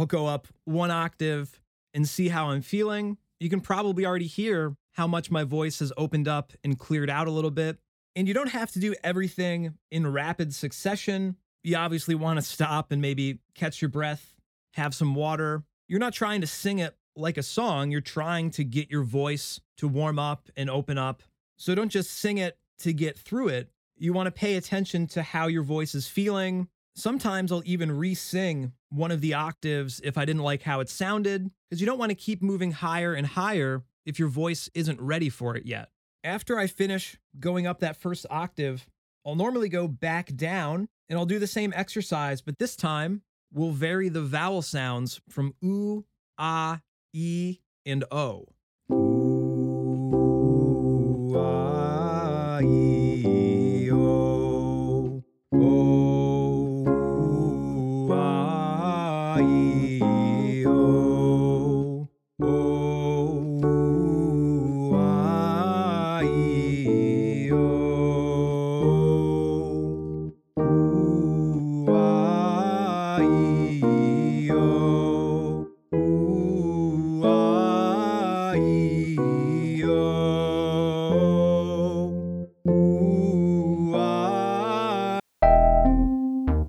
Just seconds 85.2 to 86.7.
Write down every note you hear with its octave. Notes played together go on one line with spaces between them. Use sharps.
E1 D#5 E5 G5
C4
D#2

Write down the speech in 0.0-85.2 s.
go up one octave and see how I'm feeling. You can probably already hear how much my voice has opened up and cleared out a little bit. And you don't have to do everything in rapid succession. You obviously want to stop and maybe catch your breath, have some water. You're not trying to sing it like a song, you're trying to get your voice to warm up and open up. So don't just sing it to get through it. You want to pay attention to how your voice is feeling. Sometimes I'll even re sing one of the octaves if I didn't like how it sounded, because you don't want to keep moving higher and higher if your voice isn't ready for it yet. After I finish going up that first octave, I'll normally go back down and I'll do the same exercise, but this time we'll vary the vowel sounds from oo, ah, e, and o. Ooh, ah, e,